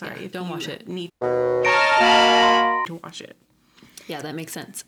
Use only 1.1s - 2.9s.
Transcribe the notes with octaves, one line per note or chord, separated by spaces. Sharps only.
D#2 B2
C#5 D#5 A5 A#5 F6 A#6 D7
A#3 F#4 B5
C6 A#6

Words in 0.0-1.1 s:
Sorry, Yeah, don't wash it. Need